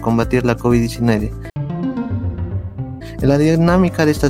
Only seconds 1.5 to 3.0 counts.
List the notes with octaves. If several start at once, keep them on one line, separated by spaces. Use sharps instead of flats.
D3
F3
C4
A#3
G2
F2
F2
G2
C3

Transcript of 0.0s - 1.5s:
combatir la COVID-19.